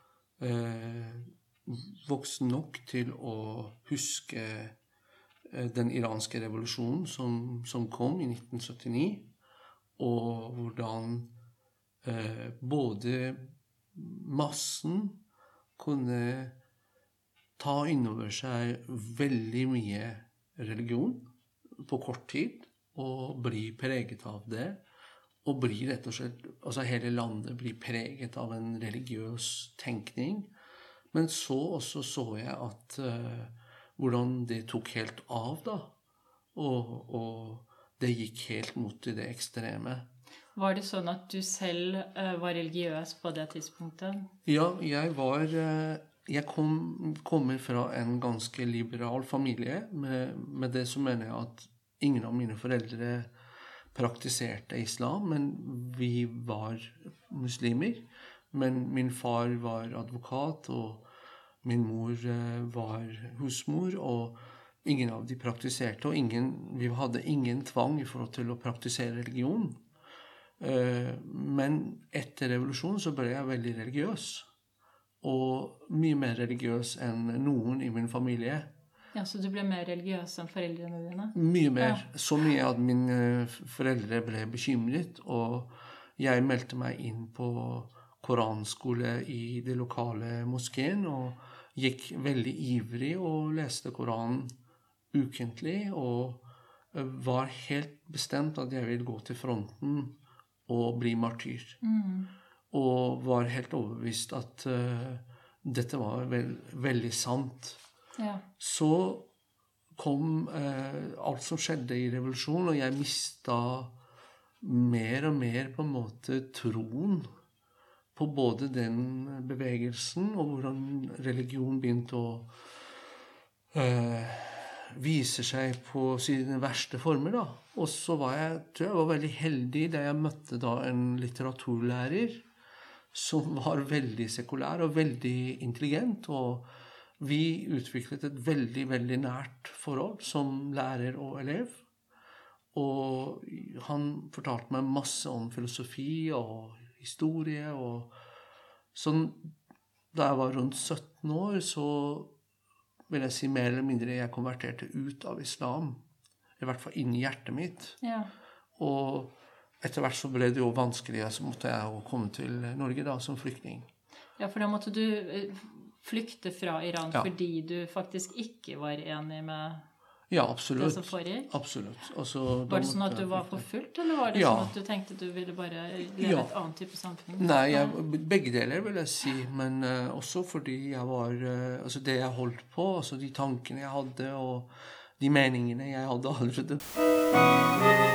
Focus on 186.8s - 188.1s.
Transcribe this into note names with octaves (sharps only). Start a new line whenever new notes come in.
D#4 B4 E5
B2 E3 C#4 F#5 C#6 D#6
C3 F#3 G#4 D#5 A5 A#6